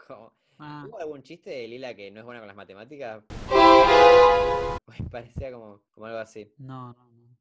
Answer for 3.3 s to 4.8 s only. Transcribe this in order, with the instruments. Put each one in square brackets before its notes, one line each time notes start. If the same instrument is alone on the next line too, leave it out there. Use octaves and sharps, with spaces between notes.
[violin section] E4 G4 C5
F4 G#4 B4